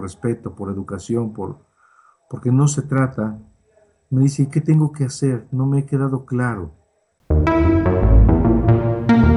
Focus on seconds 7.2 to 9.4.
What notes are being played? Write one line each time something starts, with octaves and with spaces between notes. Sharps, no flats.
D#2
E4
F#1
F#2
A1
E2
A#2
A#2
A#3
D#2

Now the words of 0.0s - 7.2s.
respeto, por educación, por, porque no se trata, me dice, ¿qué tengo que hacer? No me he quedado claro.